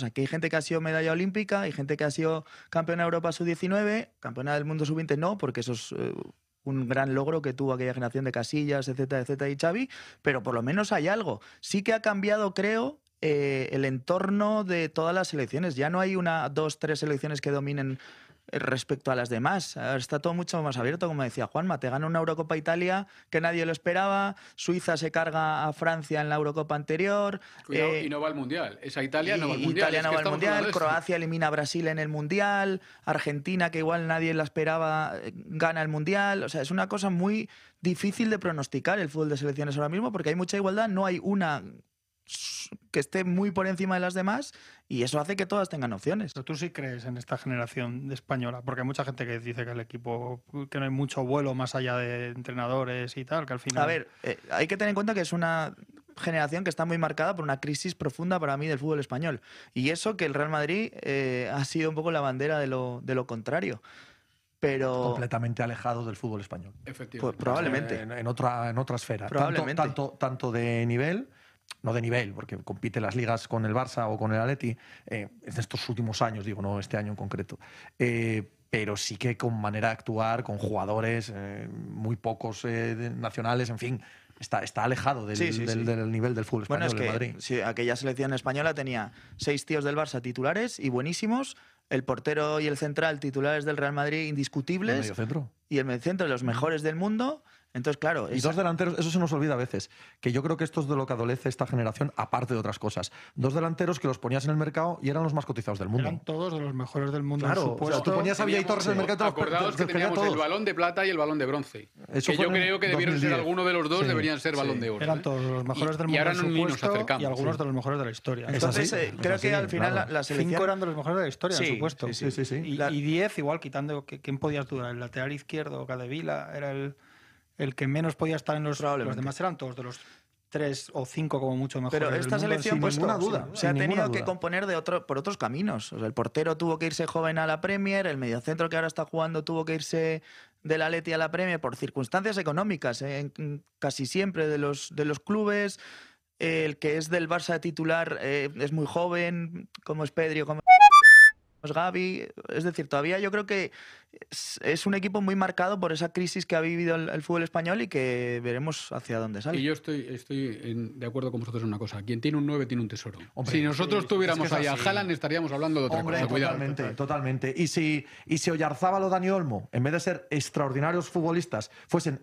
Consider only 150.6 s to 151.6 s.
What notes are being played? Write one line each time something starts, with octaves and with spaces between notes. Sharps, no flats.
F#5
G#5
D6
A6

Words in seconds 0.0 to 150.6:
Aquí hay gente que ha sido medalla olímpica, hay gente que ha sido campeona de Europa sub-19, campeona del mundo sub-20 no, porque eso es eh, un gran logro que tuvo aquella generación de Casillas, etcétera, etcétera, y Xavi, pero por lo menos hay algo. Sí que ha cambiado, creo, eh, el entorno de todas las selecciones. Ya no hay una, dos, tres selecciones que dominen respecto a las demás. Está todo mucho más abierto, como decía Juanma. Te gana una Eurocopa Italia que nadie lo esperaba. Suiza se carga a Francia en la Eurocopa anterior. Cuidado, eh, y no va al Mundial. Esa Italia no va al Mundial. Italia no va al Mundial. Croacia elimina a Brasil en el Mundial, Argentina, que igual nadie la esperaba, gana el Mundial. O sea, es una cosa muy difícil de pronosticar el fútbol de selecciones ahora mismo porque hay mucha igualdad, no hay una que esté muy por encima de las demás y eso hace que todas tengan opciones. Pero tú sí crees en esta generación de española, porque hay mucha gente que dice que el equipo, que no hay mucho vuelo más allá de entrenadores y tal, que al final... A ver, eh, hay que tener en cuenta que es una generación que está muy marcada por una crisis profunda para mí del fútbol español. Y eso que el Real Madrid eh, ha sido un poco la bandera de lo, de lo contrario. Pero completamente alejado del fútbol español. Efectivamente. Pues probablemente. En, en otra, en otra esfera. Probablemente. Tanto, tanto, tanto de nivel, no de nivel, porque compite las ligas con el Barça o con el Atleti, eh, en estos últimos años, digo, no este año en concreto. Eh, pero sí que con manera de actuar, con jugadores, eh, muy pocos eh, de- nacionales, en fin, está, está alejado del, Sí, sí, del- sí. del nivel del fútbol Bueno, español es de que Madrid. sí, aquella selección española tenía seis tíos del Barça titulares y buenísimos, el portero y el central titulares del Real Madrid El indiscutibles mediocentro. y el mediocentro de los mejores del mundo. Entonces, claro, Y esa- dos delanteros, eso se nos olvida a veces, que yo creo que esto es de lo que adolece esta generación, aparte de otras cosas. Dos delanteros que los ponías en el mercado y eran los más cotizados del mundo. eran todos de los mejores del mundo. Claro, en su o sea, tú ponías a Villa y Torres en el mercado y te los- Acordaos que teníamos el balón de plata y el balón de bronce. Eso que yo creo que debieron ser 2010. alguno de los dos, Sí, deberían ser balón de oro. Eran ¿eh? todos los mejores Y- del y mundo. ahora en su ni nos acercamos, Y algunos sí. de los mejores de la historia. Es Entonces, así, eh, creo así, que al final claro. la, la selección... Cinco eran de los mejores de la historia en Sí, su puesto. sí, sí, sí, sí. Y, y diez, igual quitando que- quién podías dudar. El lateral izquierdo, Cadevila, era el, el que menos podía estar en los. Los demás eran todos de los tres o cinco como mucho mejores. Pero esta selección pues, ninguna duda. se ha tenido que componer de otro, por otros caminos. O sea, el portero tuvo que irse joven a la Premier, el mediocentro que ahora está jugando tuvo que irse del Atleti a la Premier por circunstancias económicas, ¿eh? casi siempre de los, de los clubes. El que es del Barça titular eh, es muy joven, como es Pedri o como